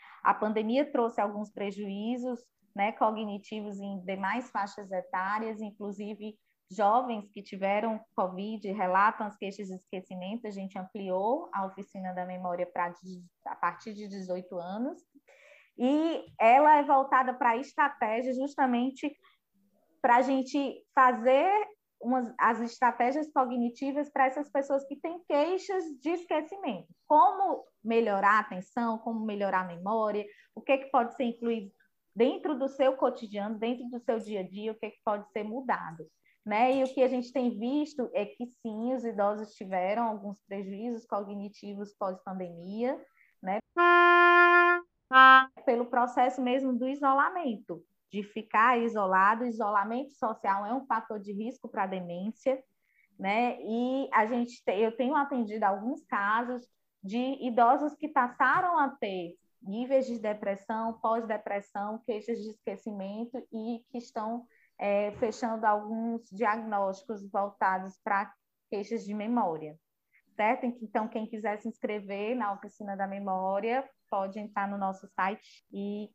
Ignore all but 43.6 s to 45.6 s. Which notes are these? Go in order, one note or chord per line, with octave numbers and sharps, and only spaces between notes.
F4
C4